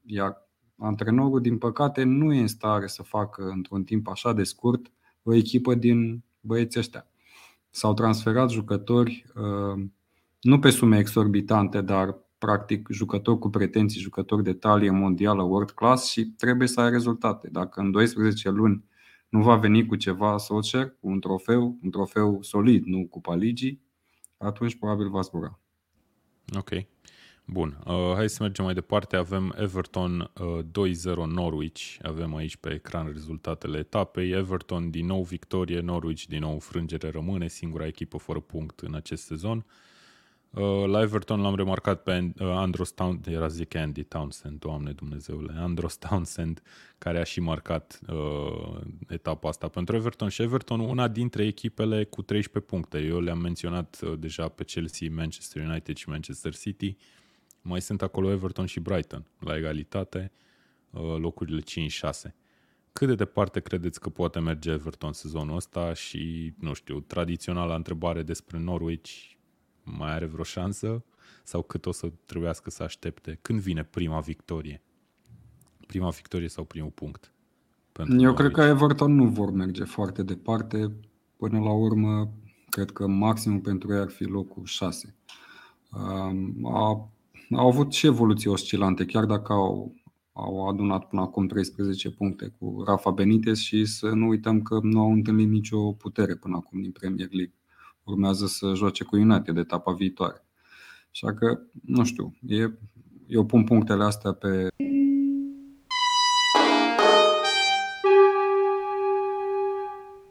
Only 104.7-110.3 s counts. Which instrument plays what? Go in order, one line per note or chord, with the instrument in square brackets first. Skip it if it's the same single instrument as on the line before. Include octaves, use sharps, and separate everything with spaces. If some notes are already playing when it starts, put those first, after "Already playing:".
[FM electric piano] C#4
[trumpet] B5
[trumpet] A#3 [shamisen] D4 E4 G#4
[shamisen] G#3 F#4 A4 [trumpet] D#5
[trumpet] G5
[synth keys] G4 G#5